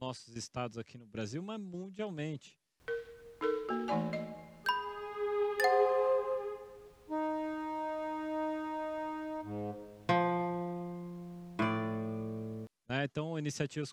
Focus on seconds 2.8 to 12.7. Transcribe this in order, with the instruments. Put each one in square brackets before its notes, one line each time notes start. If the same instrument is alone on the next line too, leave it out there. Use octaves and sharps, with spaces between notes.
[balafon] A#4
D#4 A4 A#4
A#3 F#4
E3 A3 D#4 D5 G#5
D#5
[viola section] G#4 [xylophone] B5 G6
[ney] C5 [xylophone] F#5 A6
[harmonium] D#4
G#2
[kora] F3
A2 D5